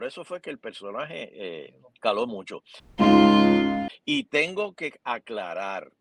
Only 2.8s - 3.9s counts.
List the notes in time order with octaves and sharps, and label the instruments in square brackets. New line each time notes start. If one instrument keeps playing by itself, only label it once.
[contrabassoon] C#2 [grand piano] G#2 D#4 C6 [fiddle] F4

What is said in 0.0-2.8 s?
eso fue que el personaje eh, caló mucho.